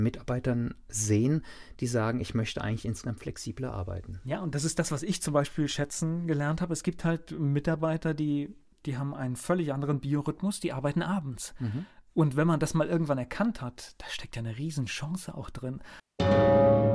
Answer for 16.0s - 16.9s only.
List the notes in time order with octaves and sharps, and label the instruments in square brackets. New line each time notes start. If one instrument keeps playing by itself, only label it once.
[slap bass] F#2 F#3 [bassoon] C#3
[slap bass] D1 G#2 G3